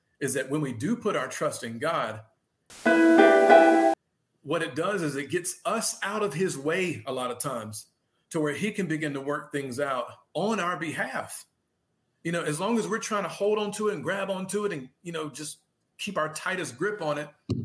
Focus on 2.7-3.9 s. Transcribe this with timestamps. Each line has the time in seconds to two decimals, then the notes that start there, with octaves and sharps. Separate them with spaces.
2.85 E4 B4 E5
3.18 D4 G4 B4 E5
3.49 E4 B4 E5 G5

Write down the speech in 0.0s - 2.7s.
is that when we do put our trust in god